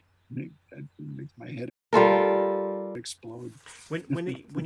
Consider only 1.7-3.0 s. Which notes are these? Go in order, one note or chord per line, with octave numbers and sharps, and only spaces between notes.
G3 F4 A4 A#4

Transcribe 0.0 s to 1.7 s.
make, that makes my head